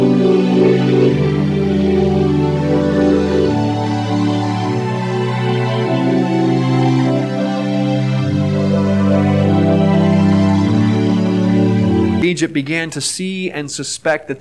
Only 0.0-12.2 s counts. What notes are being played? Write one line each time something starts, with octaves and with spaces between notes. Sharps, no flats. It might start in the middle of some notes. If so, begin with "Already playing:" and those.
Already playing: C3 F#3 B3 D4 G4 B4
F#4 A4
F#4
F#4
E2 D3 G3 G4
F#4
G4
E2 D3 G3 D4 F#4 A4
G4 B4
F#5 A5
A2 F#3 A3 D4
G5 B5
A5 C6
B2 F#3 A3
G5 B5
F#5 A5
E5 G5
C3 F#3 C4 E4 F#5 A5
A5 C6
G5 B5
C3 G3 D4 E5 G5
C5 E5
C5 E5
G2 D3 G3 C5 E5
B4 D5
B4 D5
D5 F#5
G2 E3 G3 D4 E5 G5
G5 B5
A5 C6
G5 B5
A2 F#3 A3 D4
G5 B5
F#2 F#3 A3 E4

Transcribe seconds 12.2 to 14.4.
Egypt began to see and suspect that